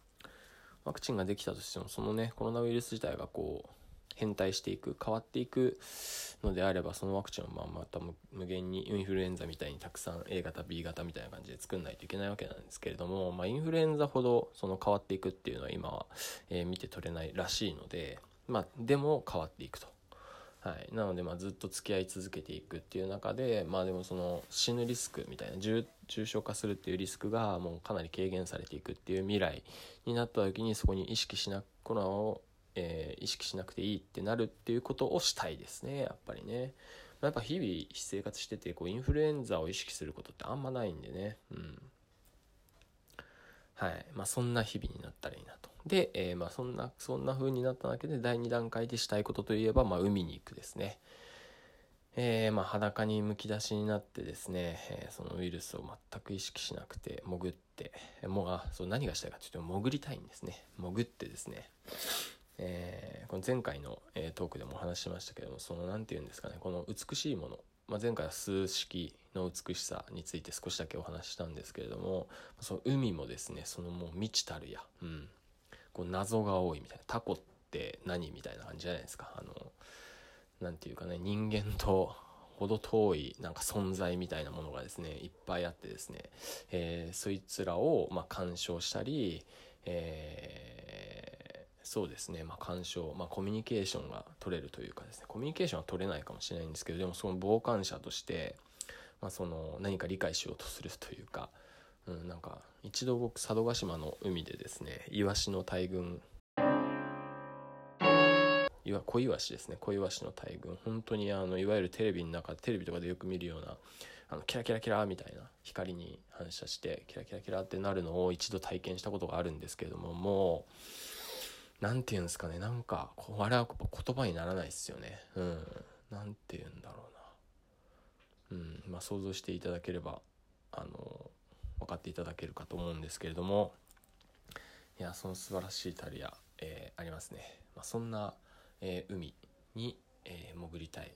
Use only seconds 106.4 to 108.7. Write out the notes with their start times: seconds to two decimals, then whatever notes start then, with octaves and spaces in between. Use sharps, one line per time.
106.57 C#2 C4 D4
108.01 D3 E3 F#3 C#5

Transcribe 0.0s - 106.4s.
ワクチンができたとしてもそのねコロナウイルス自体がこう変態していく変わっていくのであればそのワクチンをまあまた 無限にインフルエンザみたいにたくさん A 型 B 型みたいな感じで作んないといけないわけなんですけれども、まあ、インフルエンザほどその変わっていくっていうのは今は、えー見て取れないらしいのでまあでも変わっていくと。はい、なのでまあずっと付き合い続けていくっていう中でまあでもその死ぬリスクみたいな重症化するっていうリスクがもうかなり軽減されていくっていう未来になった時にそこに意識しなコロナを、えー意識しなくていいってなるっていうことをしたいですねやっぱりね、やっぱ日々生活しててこうインフルエンザを意識することってあんまないんでねうんはい。まあ、そんな日々になったらいいなと。で、えーまあ、そんな、そんな風になっただけで、第2段階でしたいことといえば、まあ、海に行くですね。えーまあ、裸にむき出しになってですね、えーそのウイルスを全く意識しなくて、潜って、もう、あ、そう、何がしたいかというと、潜りたいんですね。潜ってですね。えーこの前回の、えートークでもお話ししましたけども、その、なんて言うんですかね、この美しいもの、まあ、前回は数式の美しさについて少しだけお話ししたんですけれども、その海もですね、そのもう未知たるや、うん、こう謎が多いみたいな、タコって何みたいな感じじゃないですか。あの、なんていうかね、人間と程遠いなんか存在みたいなものがですね、いっぱいあってですね、えーそいつらを、ま、鑑賞したり、えーそうですね、まあ、鑑賞、まあ、コミュニケーションが取れるというかですね、コミュニケーションは取れないかもしれないんですけど、でもその傍観者として、まあ、その何か理解しようとするというか、うん、なんか一度僕佐渡島の海でですねイワシの大群